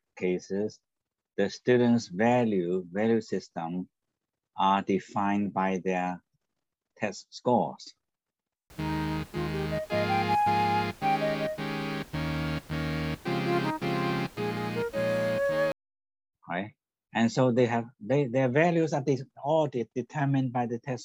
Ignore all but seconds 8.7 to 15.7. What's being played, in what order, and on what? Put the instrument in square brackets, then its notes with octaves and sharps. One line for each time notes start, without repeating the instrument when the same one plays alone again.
[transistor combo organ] D#2 D#3 G#3 [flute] D#4
[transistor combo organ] D#2 D#3 G#3 [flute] F4
[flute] G4
D#5
[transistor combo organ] G#2 F3 A#3 F4 G#4 [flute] D#5
[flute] G5
G#5
[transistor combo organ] G#2 F3 A#3 F4 G#4
[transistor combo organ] D#3 G#3 C#4 G4 [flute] G5
[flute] D#5
D#5
[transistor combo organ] D#3 G#3 C#4 G4
D#2 D#3 A#3 C#4
D#2 D#3 A#3 C#4
[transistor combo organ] C#3 F3 G#3 C4 G4 [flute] F4
[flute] F4
D#4
[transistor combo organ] C#3 F3 G#3 C4 G4 [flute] F4
[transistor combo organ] A#2 F3 G#3 D#4 [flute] G#4
[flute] G#4
A#4
[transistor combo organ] A#2 F3 G#3 D#4 [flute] C#5
[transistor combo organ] D#3 A#3 D#4 G#4